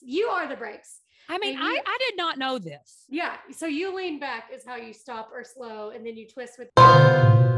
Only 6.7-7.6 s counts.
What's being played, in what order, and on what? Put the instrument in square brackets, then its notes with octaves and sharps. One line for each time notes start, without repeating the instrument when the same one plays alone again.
[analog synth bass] B2 [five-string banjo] B3 F4 C5
[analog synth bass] D3
C3
A2
B2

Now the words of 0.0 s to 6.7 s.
You are the brakes. I mean, And I, I did not know this. Yeah. So you lean back is how you stop or slow, and then you twist with